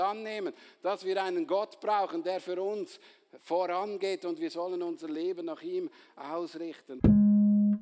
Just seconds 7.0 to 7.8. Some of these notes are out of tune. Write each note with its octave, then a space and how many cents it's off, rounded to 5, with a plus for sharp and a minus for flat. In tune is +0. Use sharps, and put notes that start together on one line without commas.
G#3 -10